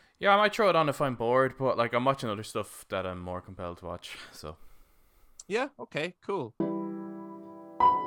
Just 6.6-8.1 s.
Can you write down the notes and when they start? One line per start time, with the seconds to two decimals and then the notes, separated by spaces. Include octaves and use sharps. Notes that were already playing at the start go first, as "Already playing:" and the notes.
Already playing: E3 G3 E4
7.80 B5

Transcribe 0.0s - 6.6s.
yeah, I might throw it on if I'm bored, but like I'm watching other stuff that I'm more compelled to watch. So Yeah, okay, cool.